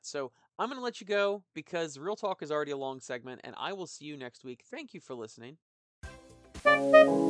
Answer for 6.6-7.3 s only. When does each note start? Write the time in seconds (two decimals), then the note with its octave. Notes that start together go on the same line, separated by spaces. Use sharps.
6.66 C#3 D5
6.94 D#5
7.07 E3 G#3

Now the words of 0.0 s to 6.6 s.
So I'm going to let you go because Real Talk is already a long segment, and I will see you next week. Thank you for listening.